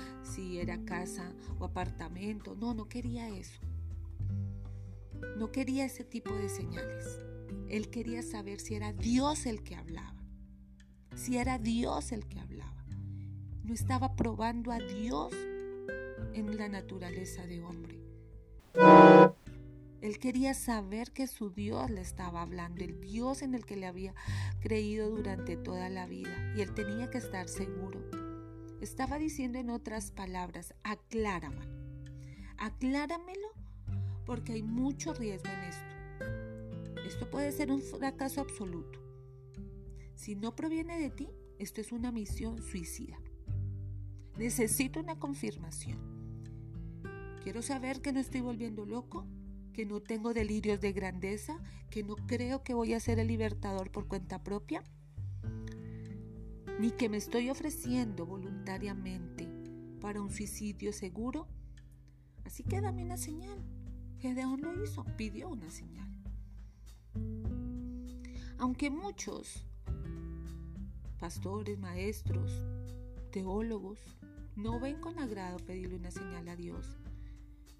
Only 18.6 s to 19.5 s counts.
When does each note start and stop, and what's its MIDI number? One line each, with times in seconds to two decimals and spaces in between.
18.77 19.24 51
18.77 19.24 52
18.77 19.24 54
18.77 19.24 71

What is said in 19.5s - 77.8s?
Él quería saber que su Dios le estaba hablando, el Dios en el que le había creído durante toda la vida. Y él tenía que estar seguro. Estaba diciendo en otras palabras, acláramelo. Acláramelo porque hay mucho riesgo en esto. Esto puede ser un fracaso absoluto. Si no proviene de ti, esto es una misión suicida. Necesito una confirmación. Quiero saber que no estoy volviendo loco, que no tengo delirios de grandeza, que no creo que voy a ser el libertador por cuenta propia, ni que me estoy ofreciendo voluntariamente para un suicidio seguro. Así que dame una señal. Gedeón lo hizo, pidió una señal. Aunque muchos pastores, maestros, teólogos no ven con agrado pedirle una señal a Dios,